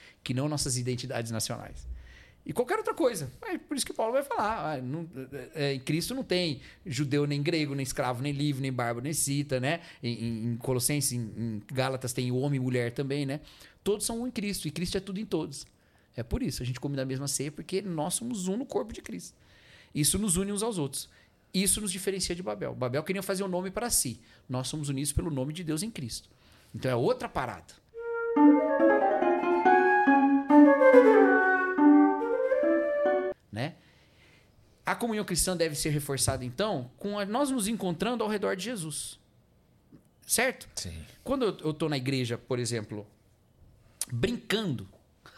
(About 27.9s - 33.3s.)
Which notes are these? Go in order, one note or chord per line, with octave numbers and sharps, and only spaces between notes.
A#4
D4 A#4
C5
D#5
C#5
E4 C#5
G#4
D5
G4
F#4 D#5
F4 G#5
A5
F4
A5
F#4 G#5
C#4
D4 D5
C#5
C5
C#4 B4
A4
G4
F#4
D4 G4
A#4
C5
C5
D5
E4
F#4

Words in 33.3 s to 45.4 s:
né? A comunhão cristã deve ser reforçada então com a, nós nos encontrando ao redor de Jesus. Certo? Sim. Quando eu estou na igreja, por exemplo, brincando